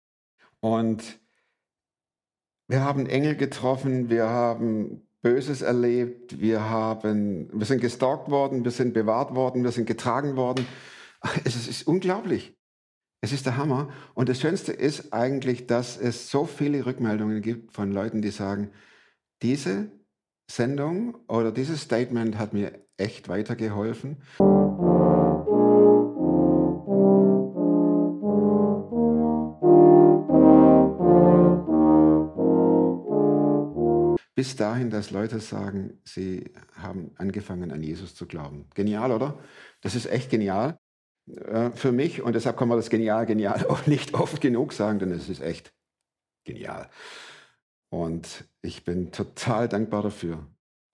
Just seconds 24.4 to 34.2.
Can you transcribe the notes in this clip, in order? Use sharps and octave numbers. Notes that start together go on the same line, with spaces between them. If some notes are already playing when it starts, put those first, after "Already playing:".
Already playing: D#2 D3 G3
D#2 D3 F3
A#2 G#3 D4 G#4
D#2 D3 F3 C4 D#4
C3 D#3 G3 D4
F3 G#3 D4
G2 D3 G#3
D#2 D#3 A#3
D#3 G3 D4 F4
D#2 D#3 G3 C4 D#4
D#2 D3 F3
D#2 D#3 A#3 D#4
G#2 F3 C4 D#4 A#4
D3 G#3 D4 F4 G#4
D#2 D#3 A#3 F4 A#4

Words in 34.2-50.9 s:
bis dahin, dass Leute sagen, sie haben angefangen an Jesus zu glauben. Genial, oder? Das ist echt genial äh, für mich und deshalb kann man das genial, genial auch nicht oft genug sagen, denn es ist echt genial. Und ich bin total dankbar dafür,